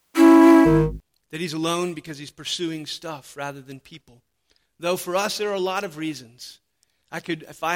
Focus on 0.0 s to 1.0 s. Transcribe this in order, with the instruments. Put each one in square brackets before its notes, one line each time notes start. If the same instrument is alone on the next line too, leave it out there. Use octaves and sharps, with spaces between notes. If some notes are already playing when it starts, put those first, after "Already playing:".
[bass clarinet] C#4 [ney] E4
[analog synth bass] G#1 [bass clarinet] D#3